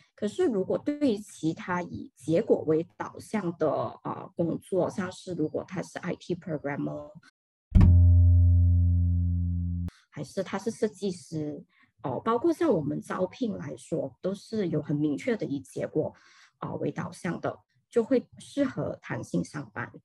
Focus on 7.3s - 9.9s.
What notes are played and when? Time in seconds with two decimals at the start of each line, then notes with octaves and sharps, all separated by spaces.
7.75 G2
7.81 F2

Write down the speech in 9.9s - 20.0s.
还是他是设计师。哦，包括像我们招聘来说，都是有很明确的以结果啊为导向的，就会适合弹性上班。